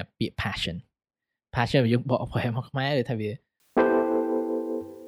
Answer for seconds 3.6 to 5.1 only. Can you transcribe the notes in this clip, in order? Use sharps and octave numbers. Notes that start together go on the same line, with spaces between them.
B3 E4 G4 A4 B4 C5